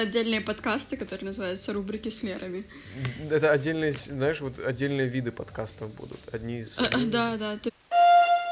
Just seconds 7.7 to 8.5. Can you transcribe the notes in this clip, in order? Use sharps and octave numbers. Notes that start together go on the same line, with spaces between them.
F5